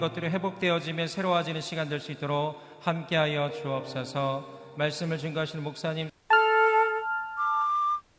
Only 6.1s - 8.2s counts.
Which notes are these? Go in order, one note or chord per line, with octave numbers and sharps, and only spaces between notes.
A4 A5 F6
D6